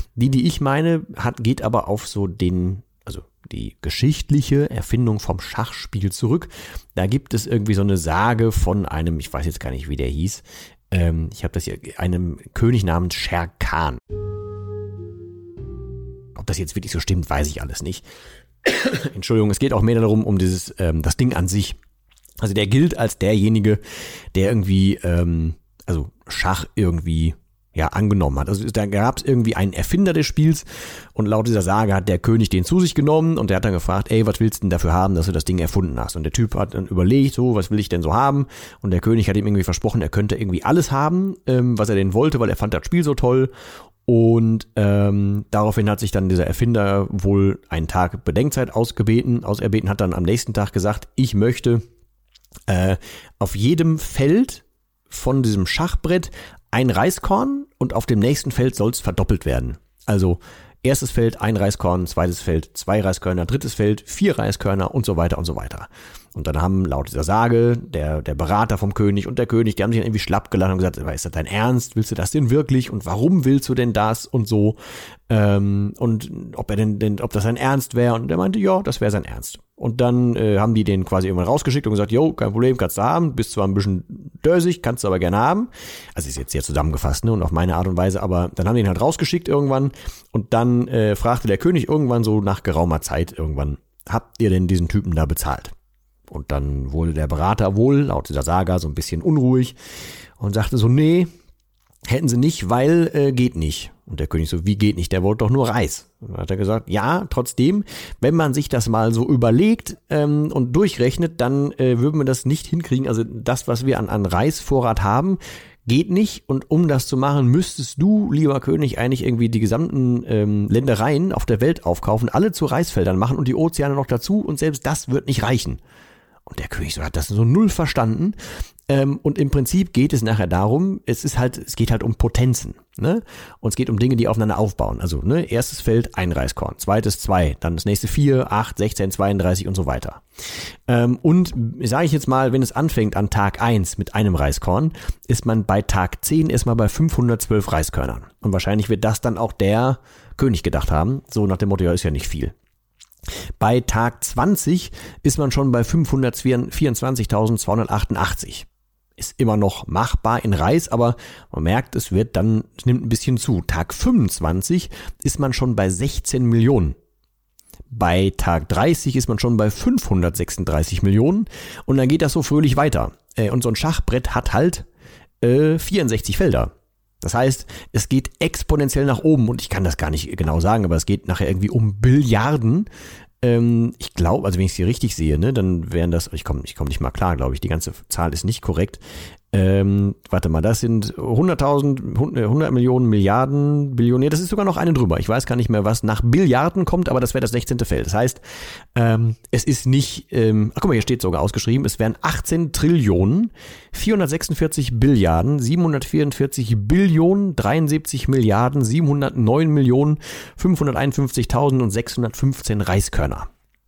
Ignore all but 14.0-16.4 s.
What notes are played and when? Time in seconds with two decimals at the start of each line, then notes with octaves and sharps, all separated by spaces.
14.10 E2 G2 G#4
14.97 F4
15.57 B1 G4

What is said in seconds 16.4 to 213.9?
Ob das jetzt wirklich so stimmt, weiß ich alles nicht. Entschuldigung, es geht auch mehr darum, um dieses, ähm, das Ding an sich. Also der gilt als derjenige, der irgendwie, ähm, also Schach irgendwie ja, angenommen hat. Also da gab es irgendwie einen Erfinder des Spiels und laut dieser Sage hat der König den zu sich genommen und der hat dann gefragt, ey, was willst du denn dafür haben, dass du das Ding erfunden hast? Und der Typ hat dann überlegt, so, was will ich denn so haben? Und der König hat ihm irgendwie versprochen, er könnte irgendwie alles haben, ähm, was er denn wollte, weil er fand das Spiel so toll. Und ähm, daraufhin hat sich dann dieser Erfinder wohl einen Tag Bedenkzeit ausgebeten, auserbeten, hat dann am nächsten Tag gesagt, ich möchte äh, auf jedem Feld von diesem Schachbrett ein Reiskorn und auf dem nächsten Feld soll es verdoppelt werden. Also erstes Feld ein Reiskorn, zweites Feld zwei Reiskörner, drittes Feld vier Reiskörner und so weiter und so weiter. Und dann haben laut dieser Sage der, der Berater vom König und der König, die haben sich dann irgendwie schlapp gelacht und gesagt, ist das dein Ernst? Willst du das denn wirklich? Und warum willst du denn das? Und so. Ähm, und ob er denn, denn, ob das sein Ernst wäre. Und er meinte, ja, das wäre sein Ernst. Und dann äh, haben die den quasi irgendwann rausgeschickt und gesagt, jo, kein Problem, kannst du haben, bist zwar ein bisschen dösig, kannst du aber gerne haben. Also ist jetzt sehr zusammengefasst, ne, und auf meine Art und Weise, aber dann haben die ihn halt rausgeschickt irgendwann und dann äh, fragte der König irgendwann so nach geraumer Zeit irgendwann, habt ihr denn diesen Typen da bezahlt? Und dann wurde der Berater wohl, laut dieser Saga, so ein bisschen unruhig und sagte so, nee, hätten sie nicht, weil äh, geht nicht. Und der König so, wie geht nicht? Der wollte doch nur Reis. Und dann hat er gesagt, ja, trotzdem, wenn man sich das mal so überlegt ähm, und durchrechnet, dann äh, würden wir das nicht hinkriegen. Also das, was wir an, an Reisvorrat haben, geht nicht. Und um das zu machen, müsstest du, lieber König, eigentlich irgendwie die gesamten ähm, Ländereien auf der Welt aufkaufen, alle zu Reisfeldern machen und die Ozeane noch dazu. Und selbst das wird nicht reichen. Und der König so hat das so null verstanden. Ähm, und im Prinzip geht es nachher darum, es ist halt, es geht halt um Potenzen. Ne? Und es geht um Dinge, die aufeinander aufbauen. Also, ne, erstes Feld ein Reiskorn, zweites zwei, dann das nächste vier, acht, 16, 32 und so weiter. Ähm, und sage ich jetzt mal, wenn es anfängt an Tag eins mit einem Reiskorn, ist man bei Tag zehn erstmal bei 512 Reiskörnern. Und wahrscheinlich wird das dann auch der König gedacht haben. So nach dem Motto, ja, ist ja nicht viel. Bei Tag 20 ist man schon bei 524.288. Ist immer noch machbar in Reis, aber man merkt, es wird dann, es nimmt ein bisschen zu. Tag 25 ist man schon bei 16 Millionen. Bei Tag 30 ist man schon bei 536 Millionen und dann geht das so fröhlich weiter. Äh, und so ein Schachbrett hat halt äh, 64 Felder. Das heißt, es geht exponentiell nach oben und ich kann das gar nicht genau sagen, aber es geht nachher irgendwie um Billiarden. Ähm, ich glaube, also wenn ich sie richtig sehe, ne, dann wären das, ich komme ich komm nicht mal klar, glaube ich, die ganze Zahl ist nicht korrekt. Ähm, warte mal, das sind 100.000, 100 Millionen, Milliarden, Billionär. Das ist sogar noch eine drüber. Ich weiß gar nicht mehr, was nach Billiarden kommt, aber das wäre das 16. Feld. Das heißt, ähm, es ist nicht, ähm, ach guck mal, hier steht sogar ausgeschrieben, es wären 18 Trillionen, 446 Billiarden, 744 Billionen, 73 Milliarden, 709 Millionen, 551.000 und 615 Reiskörner.